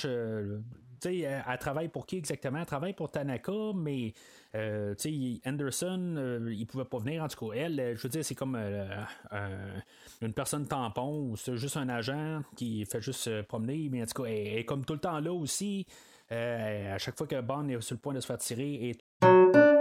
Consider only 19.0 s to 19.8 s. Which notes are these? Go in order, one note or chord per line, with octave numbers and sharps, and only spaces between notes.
F#3
D4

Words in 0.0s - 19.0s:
Euh, sais, elle, travaille pour qui exactement? Elle travaille pour Tanaka, mais euh, Anderson, euh, il pouvait pas venir. En tout cas, elle, je veux dire, c'est comme une personne tampon ou c'est juste un agent qui fait juste se promener, mais en tout cas, elle, est comme tout le temps là aussi. À chaque fois que Bond est sur le point de se faire tirer, elle est